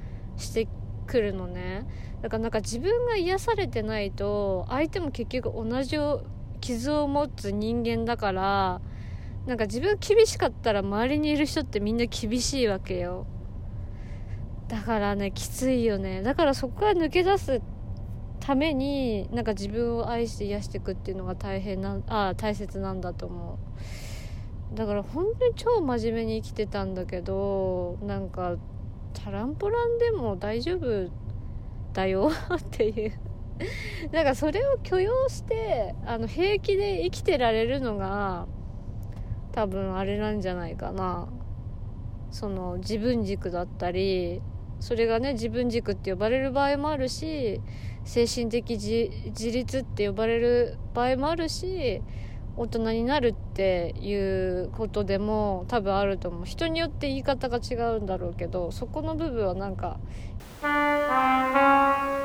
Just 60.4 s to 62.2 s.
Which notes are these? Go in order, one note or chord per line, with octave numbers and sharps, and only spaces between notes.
D4
C4
C#4